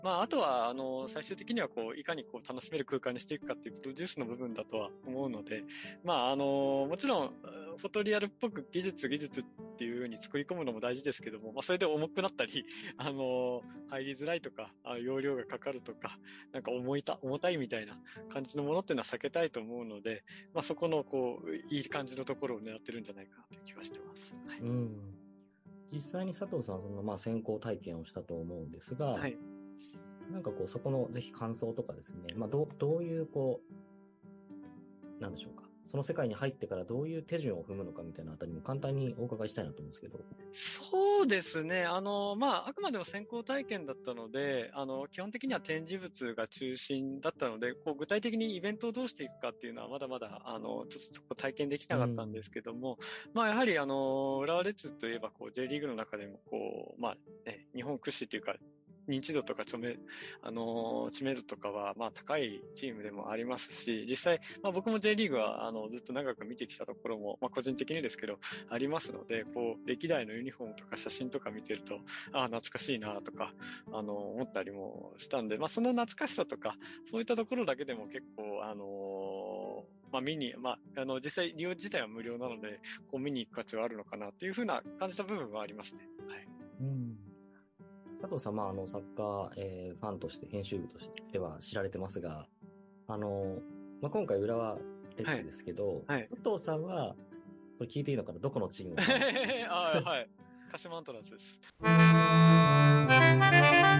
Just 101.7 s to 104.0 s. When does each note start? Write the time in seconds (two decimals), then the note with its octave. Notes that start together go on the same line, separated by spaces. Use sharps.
101.84 E3 A3
101.98 A3
102.13 A3
102.26 E3
102.68 D3
103.09 C3 C4
103.20 E4
103.41 G4
103.51 D3 F4
103.61 D4
103.72 F4
103.83 G4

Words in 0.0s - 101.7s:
まあ、あとは、あの、最終的には、こう、いかにこう、楽しめる空間にしていくかっていうプロデュースの部分だとは思うので、まあ、あの、もちろん、フォトリアルっぽく技術、技術っていうふうに作り込むのも大事ですけども、まあ、それで重くなったり、あの、入りづらいとか、容量がかかるとか、なんか重いた、重たいみたいな感じのものっていうのは避けたいと思うので、まあ、そこの、こう、いい感じのところを狙ってるんじゃないかなという気はしてます。はい、うん実際に佐藤さん、そのまあ先行体験をしたと思うんですが、はい、なんかこう、そこのぜひ感想とかですね、まあどどういうこう、なんでしょうか。その世界に入ってからどういう手順を踏むのかみたいなあたりも簡単にお伺いしたいなと思うんですけど。そうですね。あの、まあ、あくまでも先行体験だったので、あの、基本的には展示物が中心だったので、こう具体的にイベントをどうしていくかっていうのはまだまだ、あの、ちょっと体験できなかったんですけども、うん、まあ、やはり、あの、浦和レッズといえば、こう、J リーグの中でも、こう、まあ、ね、日本屈指っていうか、認知度とか著名、あの、知名度とかは、まあ、高いチームでもありますし、実際、まあ、僕も J リーグは、あの、ずっと長く見てきたところも、まあ、個人的にですけど、ありますので、こう、歴代のユニフォームとか写真とか見てると、ああ、懐かしいなとか、あの、思ったりもしたんで、まあ、その懐かしさとか、そういったところだけでも結構、あのまあ見に、まあ、あの、実際利用自体は無料なので、こう見に行く価値はあるのかなっていうふうな感じた部分はありますね。藤さん、まあ、あの、サッカー、えー、ファンとして、編集部としては知られてますが、あの、まあ、今回、浦和レッズですけど、はいはい、佐藤さんは、これ聞いていいのかな？どこのチームあはい。鹿島アントラーズです。